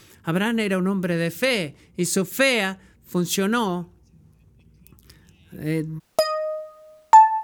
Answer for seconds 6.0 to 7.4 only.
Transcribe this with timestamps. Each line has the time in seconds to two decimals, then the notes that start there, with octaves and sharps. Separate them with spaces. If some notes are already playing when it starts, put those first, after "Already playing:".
6.19 D#5
7.13 A5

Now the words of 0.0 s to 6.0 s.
Abraham era un hombre de fe y su fe funcionó eh,